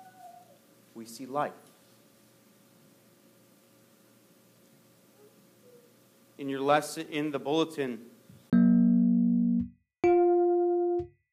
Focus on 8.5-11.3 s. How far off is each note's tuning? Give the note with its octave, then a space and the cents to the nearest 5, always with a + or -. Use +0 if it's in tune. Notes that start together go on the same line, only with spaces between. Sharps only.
F#3 +0 A#3 +35
F4 +0 F5 +25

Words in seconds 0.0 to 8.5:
we see life. In your lesson, in the bulletin